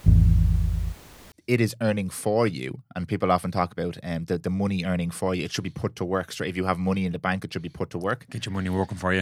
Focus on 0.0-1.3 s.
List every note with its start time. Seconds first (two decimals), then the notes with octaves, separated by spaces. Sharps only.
0.06 G#1 E2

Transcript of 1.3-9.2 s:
it is earning for you. And people often talk about um, the, the money earning for you. It should be put to work. So if you have money in the bank, it should be put to work. Get your money working for you.